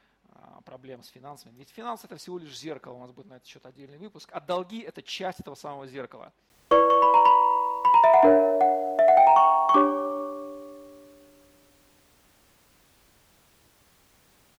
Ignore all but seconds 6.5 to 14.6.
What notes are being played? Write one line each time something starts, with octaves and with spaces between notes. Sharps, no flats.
E4 B4 D5 C#6
C#6
B5
A#5
B5
B5
A#5
E5
F#5
D4 A#4 C#5 E5
F#5
E5
F#5
G5
A#5
C#6
C#6
D4 G4 C#5 D6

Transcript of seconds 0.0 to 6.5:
а, проблем с финансами. Ведь финансы– это всего лишь зеркало, у нас будет на этот счет отдельный выпуск, а долги– это часть этого самого зеркала.